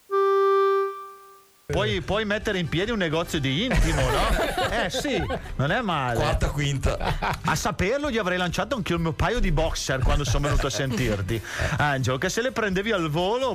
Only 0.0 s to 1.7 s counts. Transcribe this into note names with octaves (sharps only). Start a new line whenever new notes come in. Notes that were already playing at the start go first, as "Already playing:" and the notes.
G4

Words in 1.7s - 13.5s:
puoi, puoi mettere in piedi un negozio di intimo, no? Eh sì, non è male. Quarta, quinta. A saperlo gli avrei lanciato anche il mio paio di boxer quando sono venuto a sentirti. Angelo, che se le prendevi al volo